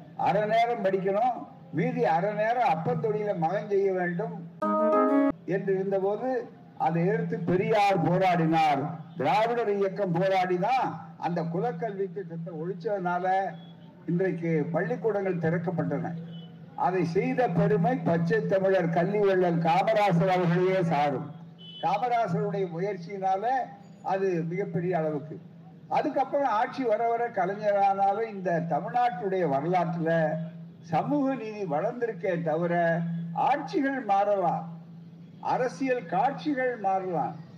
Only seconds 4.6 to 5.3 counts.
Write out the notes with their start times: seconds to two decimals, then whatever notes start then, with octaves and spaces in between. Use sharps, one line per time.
4.62 G#3 D#4
4.77 A3
4.92 C4 G#4
5.08 C#4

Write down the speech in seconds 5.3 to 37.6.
என்று இருந்தபோது அதை எதிர்த்து பெரியார் போராடினார். திராவிடர் இயக்கம் போராடிதான் அந்த குலக்கல்விக்கு திட்டத்தை ஒழிச்சதுனால இன்றைக்கு பள்ளிக்கூடங்கள் திறக்கப்பட்டன. அதை செய்த பெருமை பச்சை தமிழர் கல்வி வெள்ளல் காமராசர் அவர்களையே சாரும். காமராசருடைய முயற்சியினால அது மிகப்பெரிய அளவுக்கு. அதுக்கப்புறம் ஆட்சி வர வர கலைஞரானாலும் இந்த தமிழ்நாட்டுடைய வரலாற்றுல சமூக நீதி வளர்ந்திருக்கே தவிர ஆட்சிகள் மாறலாம். அரசியல் காட்சிகள் மாறலாம்.